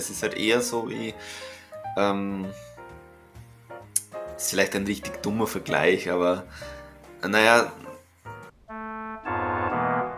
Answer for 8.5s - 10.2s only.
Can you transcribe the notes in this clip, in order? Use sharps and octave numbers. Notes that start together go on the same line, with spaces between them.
A3
F2 G#2 B3 F4 C#5 A5
B2 E3 G#3 A#3 B3